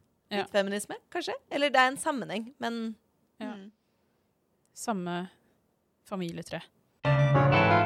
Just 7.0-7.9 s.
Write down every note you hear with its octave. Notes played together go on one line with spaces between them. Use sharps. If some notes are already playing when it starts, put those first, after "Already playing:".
D2 C#3 D5 A5
D6
A#1 G2 D3 F#3 C#4 C#5
G#2 E3 C4 E4 A4 B4
F4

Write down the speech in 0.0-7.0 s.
Ja. feminisme, kanskje? Eller det er en sammenheng, men Ja. Mm. Samme familietre.